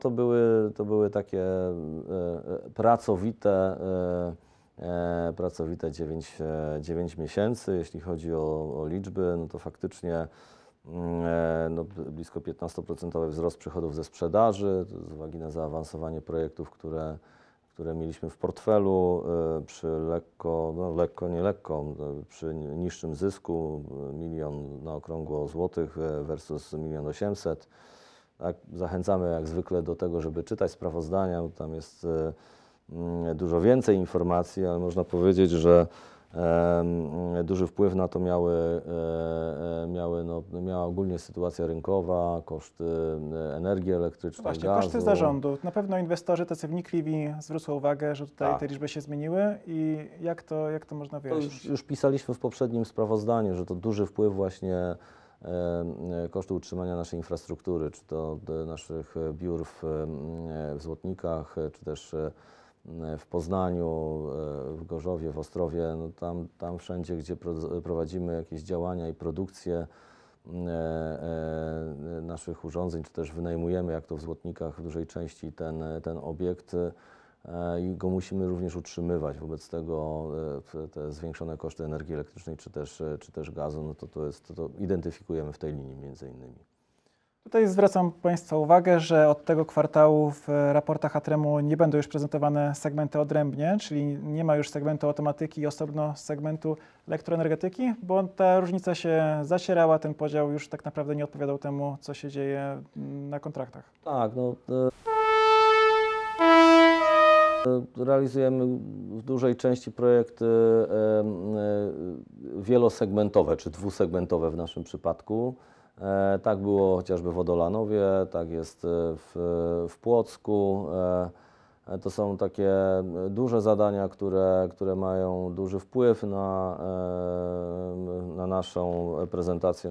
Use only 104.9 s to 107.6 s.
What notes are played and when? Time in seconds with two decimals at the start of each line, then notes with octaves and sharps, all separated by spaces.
105.08 A4
106.40 E4
107.00 D#5